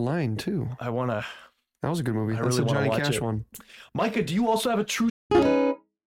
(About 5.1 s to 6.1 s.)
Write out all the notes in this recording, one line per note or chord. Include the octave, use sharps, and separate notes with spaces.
C#4 D#4 F4 G#4 B4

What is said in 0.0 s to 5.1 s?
Line too. I want to. That was a good movie. I That's really a wanna Johnny watch Cash it. one. Micah, do you also have a true